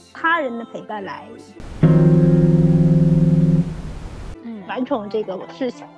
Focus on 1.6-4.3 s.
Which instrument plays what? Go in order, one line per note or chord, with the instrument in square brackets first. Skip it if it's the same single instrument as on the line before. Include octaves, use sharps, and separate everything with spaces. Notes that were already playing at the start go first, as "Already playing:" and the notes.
[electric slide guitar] D#3 F3 F#3 C4 F4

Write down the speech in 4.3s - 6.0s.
完成这个事情。